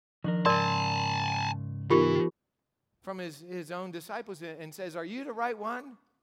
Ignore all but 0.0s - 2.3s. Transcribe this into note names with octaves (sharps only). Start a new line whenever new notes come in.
D#3 F3 D4 A#4
G#2 C#3 A#4 D5 G#5 A5 C6
E3 B3 D#4 F4 G4 A#4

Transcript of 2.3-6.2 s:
from his, his own disciples and says, Are you the right one?